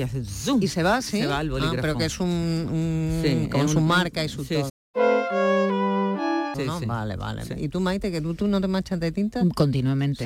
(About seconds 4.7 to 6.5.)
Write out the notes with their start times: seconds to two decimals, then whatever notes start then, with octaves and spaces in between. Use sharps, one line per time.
4.97 A3 C4 B4 C5 F5
5.32 G3 C#5
5.72 B4
6.17 D4 E4 G#5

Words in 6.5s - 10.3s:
sí, ¿no? sí. Vale, vale. Sí. ¿Y tú, Maite, que tú, tú no te manchas de tinta? Continuamente.